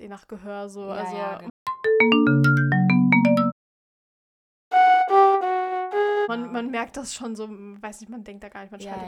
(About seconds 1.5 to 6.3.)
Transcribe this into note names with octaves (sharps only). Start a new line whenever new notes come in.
C6
A4
A#3
D4
C#3
F6
G6
F#3
B3
A#3
D5
E6
F#5
G4
F#4
G#4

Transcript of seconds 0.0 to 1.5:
eh nach Gehör so. Ja, also ja, genau.